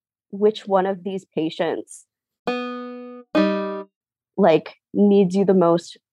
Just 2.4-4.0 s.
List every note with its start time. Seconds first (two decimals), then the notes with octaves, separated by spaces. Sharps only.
2.47 B3
3.35 G3 D#4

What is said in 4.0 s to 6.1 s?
like needs you the most